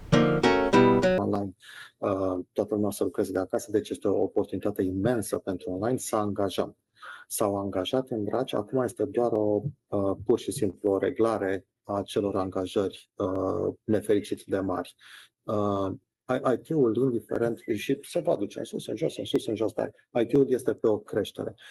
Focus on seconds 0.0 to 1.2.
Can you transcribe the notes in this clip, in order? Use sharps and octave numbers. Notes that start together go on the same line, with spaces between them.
D3 F3 A#3 D#4
A3 C#4 F#4 A#4
B2 G3 B3 E4
F#3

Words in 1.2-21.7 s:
online. Uh, toată lumea să lucreze de acasă, deci este o oportunitate imensă pentru online să angajăm. S-au angajat în dragi, acum este doar o, uh, pur și simplu o reglare a celor angajări uh, nefericite de mari. Uh, IT-ul, indiferent, și se va duce în sus, în jos, în sus, în jos, dar IT-ul este pe o creștere.